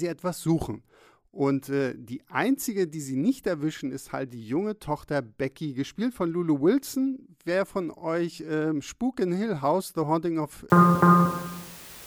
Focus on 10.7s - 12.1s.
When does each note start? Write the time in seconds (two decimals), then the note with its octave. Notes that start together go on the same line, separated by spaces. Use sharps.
10.72 F3
11.02 F3